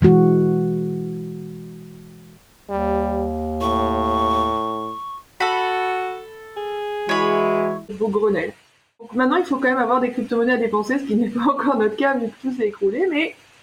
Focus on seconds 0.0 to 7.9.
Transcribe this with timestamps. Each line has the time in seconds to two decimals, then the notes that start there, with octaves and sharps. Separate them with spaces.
0.01 B2 E3 G#3 F#4
2.69 D#2 G3
3.61 A2 C#6
5.40 F#4 A4 B5
6.57 G#4
7.09 E3 G#3 E4 F#4 C#5 B5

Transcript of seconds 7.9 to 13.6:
Beaugrenelle. Donc maintenant, il faut quand même avoir des crypto-monnaies à dépenser, ce qui n'est pas encore notre cas vu que tout s'est écroulé, mais,